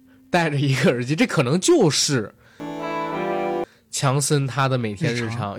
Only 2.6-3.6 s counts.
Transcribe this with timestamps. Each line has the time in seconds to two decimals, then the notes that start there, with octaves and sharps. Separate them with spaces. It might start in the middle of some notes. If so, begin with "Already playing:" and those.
Already playing: E3 A3 D4
2.80 E4
3.12 E3 G3 B3 D4 F4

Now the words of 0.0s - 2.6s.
戴着一个耳机，这可能就是